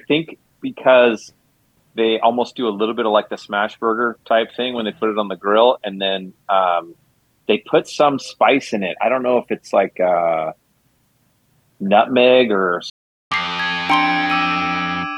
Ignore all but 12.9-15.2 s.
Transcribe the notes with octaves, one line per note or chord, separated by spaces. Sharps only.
F2 D6 C7
G#6
D4 G5 A#5 C6 C#7 D7 G7
D6 E6 D#7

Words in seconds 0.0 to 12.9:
think because they almost do a little bit of like the smash burger type thing when they put it on the grill, and then um, they put some spice in it. I don't know if it's like uh, nutmeg or